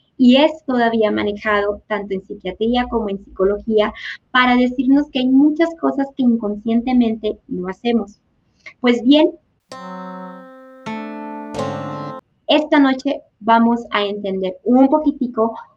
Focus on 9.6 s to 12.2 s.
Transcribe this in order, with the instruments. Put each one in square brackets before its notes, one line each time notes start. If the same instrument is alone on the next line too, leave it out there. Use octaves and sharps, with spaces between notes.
[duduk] F#3 [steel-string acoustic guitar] C4
[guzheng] A3 [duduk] D4
[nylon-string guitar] G#2 D3 C#4 [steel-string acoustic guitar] F3 C4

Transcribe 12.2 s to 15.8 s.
esta noche vamos a entender un poquitico